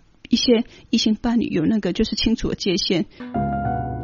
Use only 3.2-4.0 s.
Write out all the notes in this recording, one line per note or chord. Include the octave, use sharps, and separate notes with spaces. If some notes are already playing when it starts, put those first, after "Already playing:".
Already playing: B3
C#2 F5
F5
B2 F#5